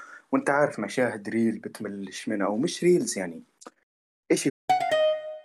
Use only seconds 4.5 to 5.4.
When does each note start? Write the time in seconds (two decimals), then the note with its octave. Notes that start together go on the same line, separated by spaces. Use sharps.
4.69 F#5
4.80 F5
4.91 D#5